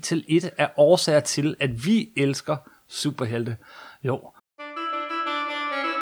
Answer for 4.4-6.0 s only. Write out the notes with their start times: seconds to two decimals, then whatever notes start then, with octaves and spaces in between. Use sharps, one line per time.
4.59 D4
4.76 E4
4.92 D4
5.09 E4
5.26 D4
5.49 D4
5.71 C#4
5.84 E4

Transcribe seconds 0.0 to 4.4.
til 1 af årsager til, at vi elsker superhelte? Jo,